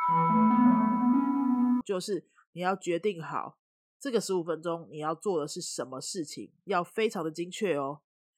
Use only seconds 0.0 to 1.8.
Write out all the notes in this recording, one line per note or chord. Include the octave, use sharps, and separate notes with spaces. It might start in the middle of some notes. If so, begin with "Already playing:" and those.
Already playing: B5 E6 C#7
E3
A3
B3
F#3
A3
B3
C#4
B3
B3